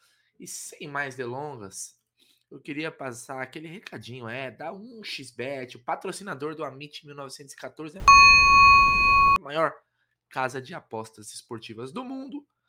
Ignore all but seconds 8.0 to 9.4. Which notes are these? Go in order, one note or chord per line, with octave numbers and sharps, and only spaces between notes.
C#6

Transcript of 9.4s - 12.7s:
a maior casa de apostas esportivas do mundo,